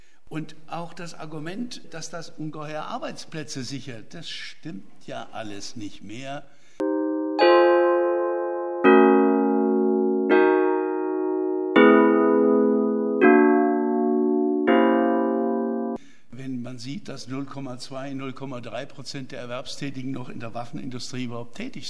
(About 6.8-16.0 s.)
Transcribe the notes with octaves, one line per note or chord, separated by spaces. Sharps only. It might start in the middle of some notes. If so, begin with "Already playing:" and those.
Already playing: D#4 G4 C5
F4 A4 C5 D#5 G#5
A3 C#4 F#4 A#4
D#4 F#4 A#4 D#5 G#5
A3 C4 E4 G#4 B4
A#3 D4 F#4
A#3 C#4 E4 G4 C5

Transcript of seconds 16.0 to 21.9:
Wenn man sieht, dass 0,2, 0,3 Prozent der Erwerbstätigen noch in der Waffenindustrie überhaupt tätig